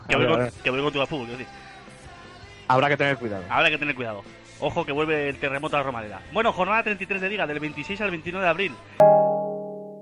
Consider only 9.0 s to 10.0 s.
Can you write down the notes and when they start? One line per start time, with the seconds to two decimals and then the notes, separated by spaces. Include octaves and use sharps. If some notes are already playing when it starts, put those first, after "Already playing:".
Already playing: D#3 G3 C#4 G#4